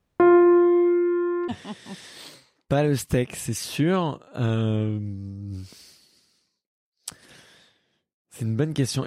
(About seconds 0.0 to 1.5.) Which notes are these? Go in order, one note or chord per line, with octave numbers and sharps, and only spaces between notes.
F4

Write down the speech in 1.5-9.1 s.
Pas le steak, c'est sûr. Euh... C'est une bonne question.